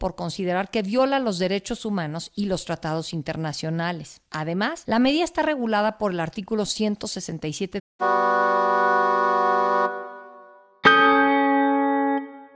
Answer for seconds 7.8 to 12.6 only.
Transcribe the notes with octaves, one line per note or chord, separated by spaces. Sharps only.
G3 B3 F#4
C#4 A4 D#6 G6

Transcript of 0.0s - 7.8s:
por considerar que viola los derechos humanos y los tratados internacionales. Además, la medida está regulada por el artículo 167